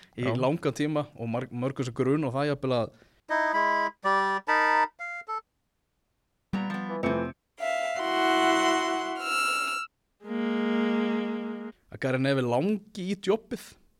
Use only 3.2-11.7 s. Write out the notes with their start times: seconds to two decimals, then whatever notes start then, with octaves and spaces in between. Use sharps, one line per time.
3.30 D#4 E4 D#5
3.53 G#3 E4 B5
4.04 G3 D5
4.48 D#4 A#4 A5 B5
5.00 F5
5.28 A4
6.53 A#2 G3 B3 A#5
6.70 F3 B3
6.89 E3
7.03 F2 C3 E3 A3 C4 C#7
7.60 E5 F5
8.00 E4 F#4 F#5 C6
9.20 E6 F6
10.24 G#3 A#3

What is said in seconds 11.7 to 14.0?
að Gary Neville langi í jobbið